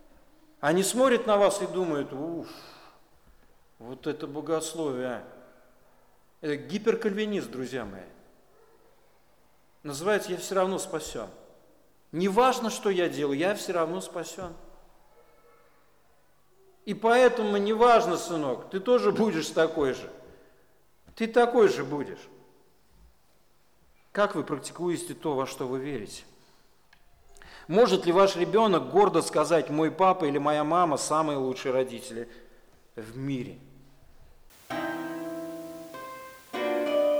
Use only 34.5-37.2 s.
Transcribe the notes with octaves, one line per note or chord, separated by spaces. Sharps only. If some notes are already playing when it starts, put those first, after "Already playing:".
E3 C4 D#4 E4 E5 G5
C5
A#3 D4 F4 F#4 B4 C5
D5 D#5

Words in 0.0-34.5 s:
Они смотрят на вас и думают, уф, вот это богословие, а. Это гиперкальвинист, друзья мои. Называется «Я все равно спасен». Не важно, что я делаю, я все равно спасен. И поэтому не важно, сынок, ты тоже будешь такой же. Ты такой же будешь. Как вы практикуете то, во что вы верите? Может ли ваш ребенок гордо сказать, мой папа или моя мама самые лучшие родители в мире?